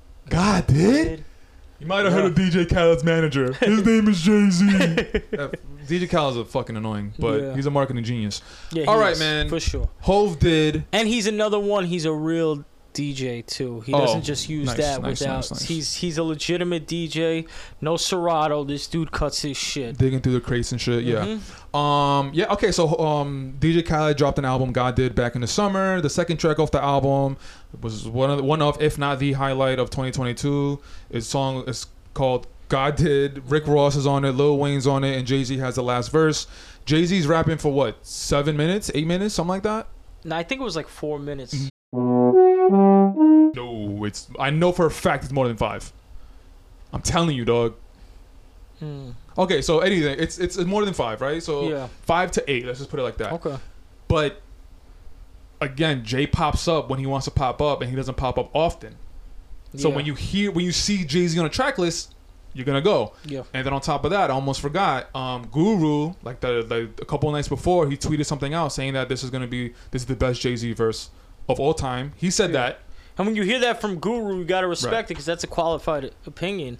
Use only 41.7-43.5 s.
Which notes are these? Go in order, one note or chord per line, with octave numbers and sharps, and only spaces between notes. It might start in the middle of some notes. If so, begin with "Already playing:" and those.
B2
F#4
G3
D#4